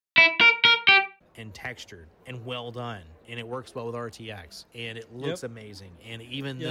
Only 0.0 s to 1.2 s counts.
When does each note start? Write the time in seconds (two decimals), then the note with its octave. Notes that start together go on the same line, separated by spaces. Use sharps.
0.18 E4
0.41 A#4
0.65 A#4
0.89 G4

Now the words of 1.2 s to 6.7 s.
and textured and well done, and it works well with RTX, and it looks Yep. amazing, and even Yep.